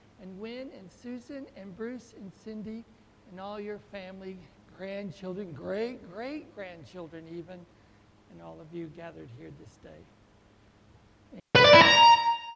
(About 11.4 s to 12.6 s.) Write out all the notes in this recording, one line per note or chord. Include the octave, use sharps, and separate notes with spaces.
B4
D5
E4
A#5